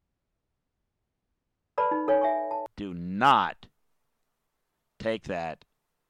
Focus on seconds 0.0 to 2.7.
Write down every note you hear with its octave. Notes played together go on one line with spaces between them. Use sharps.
A4 B4 D5 A5 B5
D#4
D#4 A4 C#5 G#5
E5 G#5 C#6
A5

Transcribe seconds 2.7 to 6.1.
Do not take that